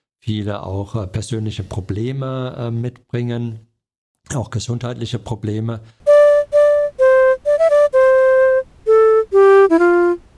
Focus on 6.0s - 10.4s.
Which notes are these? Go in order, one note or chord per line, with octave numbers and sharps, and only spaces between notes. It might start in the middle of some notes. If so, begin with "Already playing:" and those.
D5
D5
C5
D5
E5
D5
C5
A4
G4
E4
F4